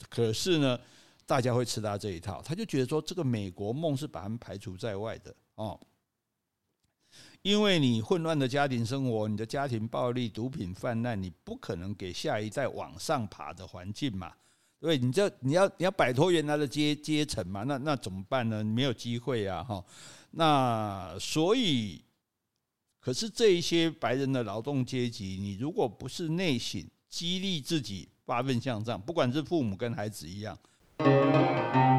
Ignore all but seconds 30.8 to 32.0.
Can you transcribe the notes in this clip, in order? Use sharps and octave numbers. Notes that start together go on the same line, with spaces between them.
D#3
C#3
D#3
D#3
F3
A#2
C3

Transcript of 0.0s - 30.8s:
可是呢？大家会吃他这一套，他就觉得说这个美国梦是把他们排除在外的哦，因为你混乱的家庭生活，你的家庭暴力、毒品泛滥，你不可能给下一代往上爬的环境嘛，对，你这你要你要摆脱原来的阶阶层嘛，那那怎么办呢？你没有机会啊，哈，那所以，可是这一些白人的劳动阶级，你如果不是内省激励自己发奋向上，不管是父母跟孩子一样。